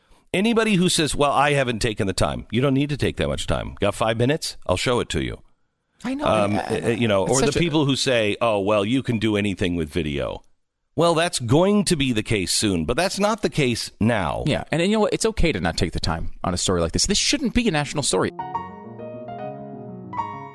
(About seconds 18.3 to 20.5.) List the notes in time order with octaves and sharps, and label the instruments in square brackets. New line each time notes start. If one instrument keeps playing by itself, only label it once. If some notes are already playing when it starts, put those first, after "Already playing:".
Already playing: [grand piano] F3
C#3 F#5 A#5
F#2 A#5 C#6
G#3
A#2
A#3 D#5
B2
G#3 F5
D#5 F#5
C#3
G#3
B2
F#3
G#2
B5
G#3 A#5 C#6
C#3